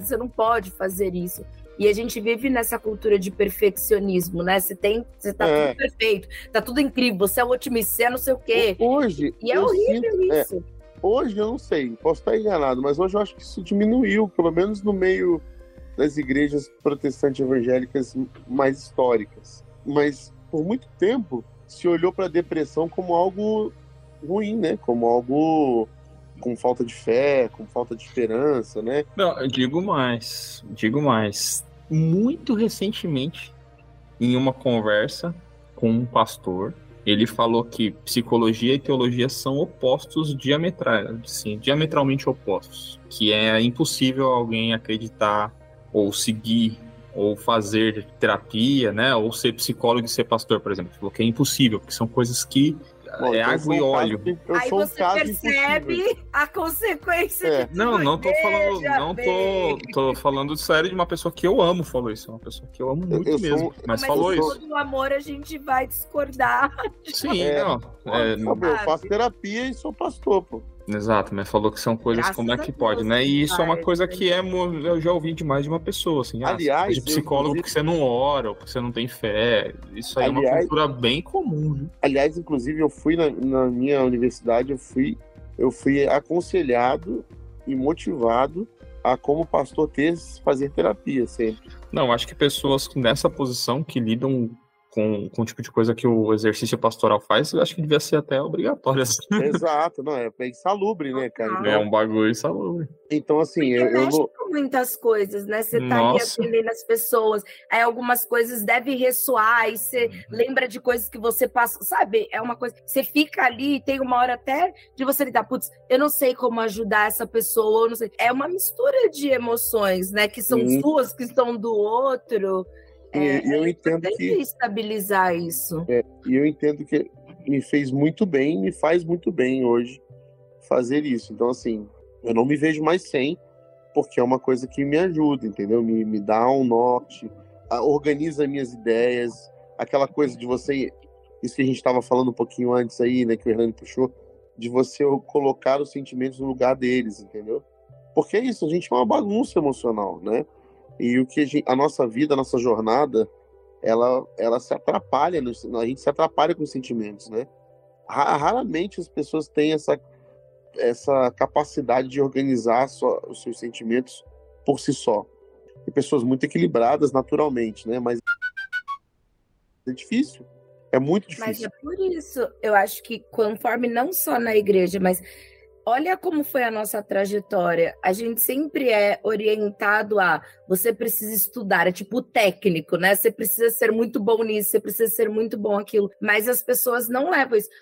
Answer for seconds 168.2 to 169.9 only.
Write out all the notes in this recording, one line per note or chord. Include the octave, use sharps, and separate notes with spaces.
F6
F#6
G6
F#6
C#6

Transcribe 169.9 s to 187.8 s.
é difícil. É muito difícil. Mas é por isso, eu acho que conforme não só na igreja, mas olha como foi a nossa trajetória. A gente sempre é orientado a você precisa estudar, é tipo técnico, né? Você precisa ser muito bom nisso, você precisa ser muito bom aquilo. Mas as pessoas não levam isso.